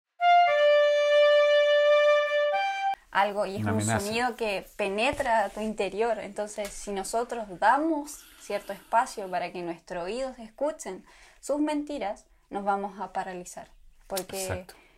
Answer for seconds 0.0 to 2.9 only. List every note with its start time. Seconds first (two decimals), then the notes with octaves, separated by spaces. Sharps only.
0.19 F5
0.46 D5
2.25 D5
2.51 G5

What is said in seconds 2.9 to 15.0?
algo, y es Una un amenaza. sonido que penetra a tu interior. Entonces, si nosotros damos cierto espacio para que nuestros oídos escuchen sus mentiras, nos vamos a paralizar, porque Exacto.